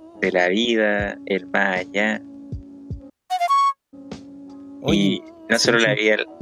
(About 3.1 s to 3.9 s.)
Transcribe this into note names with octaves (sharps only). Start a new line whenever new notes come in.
F#5
F5
C#6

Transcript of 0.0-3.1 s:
de la vida, el más allá.